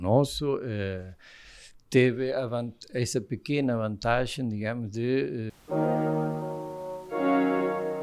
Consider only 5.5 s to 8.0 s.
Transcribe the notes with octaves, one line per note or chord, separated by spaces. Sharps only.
D#3 F#3 A#3 D#4
F3
F#3
F#3
D#3 F#3 C#4 F#4 C#5 F5